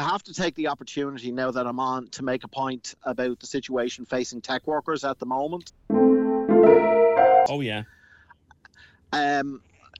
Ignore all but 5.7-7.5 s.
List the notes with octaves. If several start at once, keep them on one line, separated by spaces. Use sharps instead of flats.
A3 C4
A3 F4
A#4 E5
C5 F5 F#5